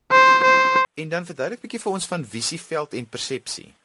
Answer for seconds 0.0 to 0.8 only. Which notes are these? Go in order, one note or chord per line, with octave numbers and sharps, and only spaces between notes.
C5
C5